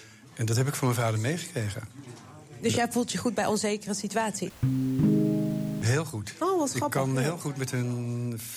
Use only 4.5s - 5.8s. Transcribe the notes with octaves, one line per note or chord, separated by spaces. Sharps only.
C3
D#3 G#3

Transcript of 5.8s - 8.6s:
Heel goed. Oh, wat ik grappig. kan ja. heel goed met een